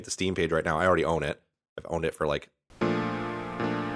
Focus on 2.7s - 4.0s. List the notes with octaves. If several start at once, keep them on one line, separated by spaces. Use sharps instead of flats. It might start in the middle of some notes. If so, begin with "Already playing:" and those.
A#2 F3 A3 D4
A#2 F3 A3 D4